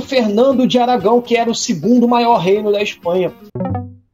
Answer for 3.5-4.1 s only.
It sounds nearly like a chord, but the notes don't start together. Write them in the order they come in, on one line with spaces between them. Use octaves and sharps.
B2 F#3 C4 G2 B3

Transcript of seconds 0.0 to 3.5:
o Fernando de Aragão, que era o segundo maior reino da Espanha.